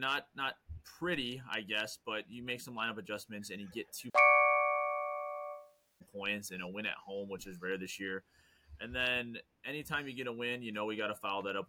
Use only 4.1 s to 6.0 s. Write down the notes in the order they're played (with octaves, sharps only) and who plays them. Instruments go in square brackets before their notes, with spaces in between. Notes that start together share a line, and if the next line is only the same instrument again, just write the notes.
[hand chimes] D5 F#5 C#6 D6 C#7 D7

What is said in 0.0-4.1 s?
Not not pretty, I guess, but you make some lineup adjustments and you get two